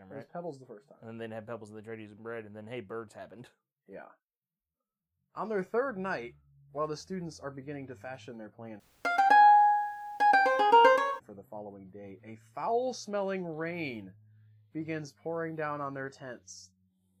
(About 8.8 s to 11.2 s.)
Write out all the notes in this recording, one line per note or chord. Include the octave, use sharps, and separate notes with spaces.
F5
G5
G#5
G#5
G5
C5
G#4
A#4
C5
C#5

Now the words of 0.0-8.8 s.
time, it was right? Pebbles the first time. And then they had pebbles and they tried to use bread, and then hey, birds happened. Yeah. On their third night, while the students are beginning to fashion their plan